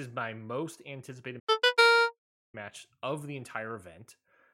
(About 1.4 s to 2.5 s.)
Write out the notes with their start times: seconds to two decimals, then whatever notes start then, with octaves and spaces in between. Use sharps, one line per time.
1.49 A4
1.64 B4
1.78 A#4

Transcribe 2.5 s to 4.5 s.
match of the entire event.